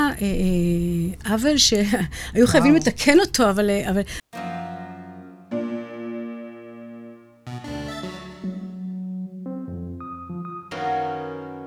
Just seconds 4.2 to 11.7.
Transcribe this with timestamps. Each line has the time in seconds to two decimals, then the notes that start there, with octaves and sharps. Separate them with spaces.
4.33 F#2 F3 A#3
5.51 A#2 D4
7.47 B2
7.64 D2 D4
7.88 E5 A6
8.03 F#3
8.44 F#3
9.46 C4
9.68 F2
10.01 D#6
10.30 F3
10.45 D#6
10.71 F#2 D#3 F#3 A#3 B3 C#4